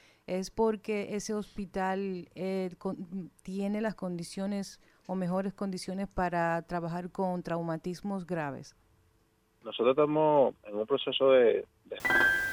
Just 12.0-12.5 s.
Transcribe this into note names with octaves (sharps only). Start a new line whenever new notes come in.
B6
G6
G#6
G6